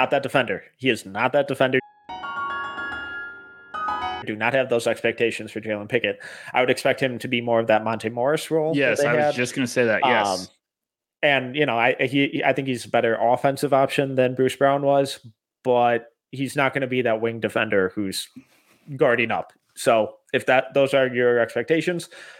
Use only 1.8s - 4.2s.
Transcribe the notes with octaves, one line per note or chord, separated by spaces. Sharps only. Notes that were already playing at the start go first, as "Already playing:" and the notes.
Already playing: G#5
F#5 A#5
C#6 F6
C#6 F6
F6 G#6
F6 G#6
F6 G#6
F6 G#6
D#6 F#6
G#5 B5
F#5 A#5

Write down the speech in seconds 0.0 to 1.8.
not. that defender. He is not that defender.